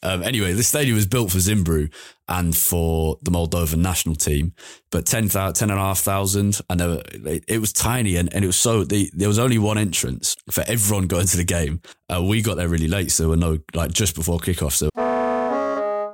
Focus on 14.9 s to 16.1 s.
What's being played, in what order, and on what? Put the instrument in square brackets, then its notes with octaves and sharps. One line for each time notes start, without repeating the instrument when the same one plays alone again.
[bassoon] A3 [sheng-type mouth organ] B3
[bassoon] G#3 [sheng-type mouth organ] C#4
[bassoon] G#3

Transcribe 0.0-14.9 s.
Um, anyway, the stadium was built for Zimbru and for the Moldovan national team, but 10,000 10,500 and there were, it, it was tiny and, and it was so the, there was only one entrance for everyone going to the game. Uh, we got there really late, so there were no like just before kickoff, there